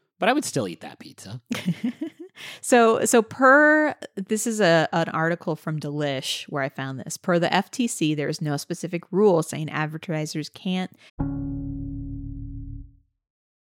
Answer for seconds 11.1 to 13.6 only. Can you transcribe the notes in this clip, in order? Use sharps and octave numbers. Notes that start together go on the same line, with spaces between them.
D#1 A1 D3 C#4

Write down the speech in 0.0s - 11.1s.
but I would still eat that pizza. so so per this is a an article from Delish where I found this. Per the FTC, there is no specific rule saying advertisers can't